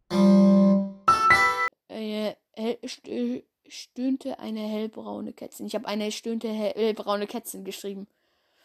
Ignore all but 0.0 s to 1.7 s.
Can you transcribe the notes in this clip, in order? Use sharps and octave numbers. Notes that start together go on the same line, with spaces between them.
F3 G3
F#4 A4 E6
G4 A4 B4 B6